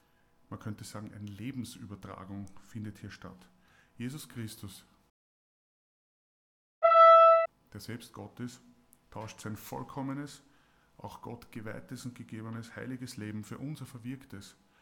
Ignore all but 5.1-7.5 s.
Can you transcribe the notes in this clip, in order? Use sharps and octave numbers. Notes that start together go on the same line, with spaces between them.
E5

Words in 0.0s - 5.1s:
man könnte sagen, eine Lebensübertragung findet hier statt. Jesus Christus,